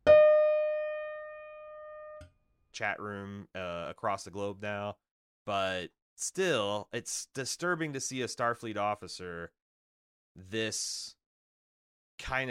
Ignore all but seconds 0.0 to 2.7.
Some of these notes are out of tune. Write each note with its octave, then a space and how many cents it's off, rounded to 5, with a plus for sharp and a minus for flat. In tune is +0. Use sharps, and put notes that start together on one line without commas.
D#5 -40